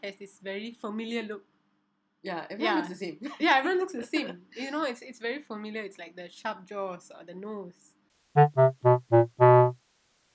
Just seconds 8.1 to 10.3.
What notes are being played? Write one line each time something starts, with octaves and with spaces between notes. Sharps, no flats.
D3
C3
B2
A#2
B2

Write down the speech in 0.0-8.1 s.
has this very familiar look. Yeah, everyone Yeah. looks the same. Yeah, everyone looks the same. You know, it's it's very familiar. It's like the sharp jaws or the nose.